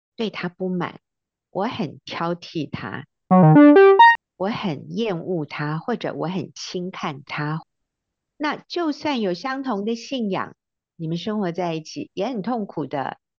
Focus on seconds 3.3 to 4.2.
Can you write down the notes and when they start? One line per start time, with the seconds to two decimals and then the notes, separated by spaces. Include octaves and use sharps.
3.31 F#3
3.43 D#3
3.55 D4
3.76 G4
3.99 A#5